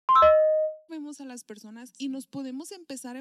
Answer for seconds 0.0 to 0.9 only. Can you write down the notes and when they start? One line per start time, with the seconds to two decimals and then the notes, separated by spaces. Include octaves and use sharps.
0.09 C6
0.15 E6
0.22 D#5